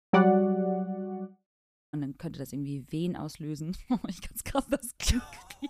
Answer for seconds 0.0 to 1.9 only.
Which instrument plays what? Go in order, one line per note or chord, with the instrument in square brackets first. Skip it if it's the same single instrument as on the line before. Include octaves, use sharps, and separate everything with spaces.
[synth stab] F#3 G3 F#4 D5 F#5